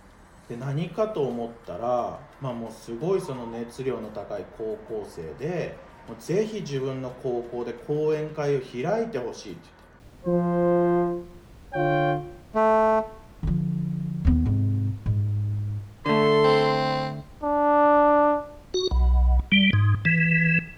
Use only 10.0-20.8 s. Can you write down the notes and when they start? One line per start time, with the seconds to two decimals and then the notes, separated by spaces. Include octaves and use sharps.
10.25 F3 C5
11.74 D3 F4 C#5 G5
12.55 A3
13.43 D3 F3
14.25 D#2 B3
14.46 G#2 C3
15.06 G#2
16.06 D3 A3 A4 C6
16.44 C4
17.43 D4
18.74 F#4
18.91 B1
19.52 G3
19.73 G#2
20.05 E3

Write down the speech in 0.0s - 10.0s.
で何かと思ったら、まあ、もうすごいその熱量の高い高校生でもうぜひ自分の高校で講演会を開いてほしいって